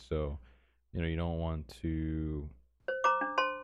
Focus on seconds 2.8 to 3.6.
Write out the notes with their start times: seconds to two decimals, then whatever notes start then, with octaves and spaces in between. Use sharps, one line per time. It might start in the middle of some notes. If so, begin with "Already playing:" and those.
2.88 C5
3.04 C5 A#5 D6
3.21 D4
3.38 C5 A5 C6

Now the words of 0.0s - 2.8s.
So, you know, you don't want to